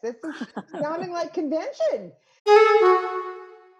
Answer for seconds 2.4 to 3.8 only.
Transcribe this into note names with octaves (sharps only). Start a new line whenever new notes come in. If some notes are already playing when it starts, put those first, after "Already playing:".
G#4
A4
G#4
F#4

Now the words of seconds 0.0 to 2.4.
This is sounding like convention.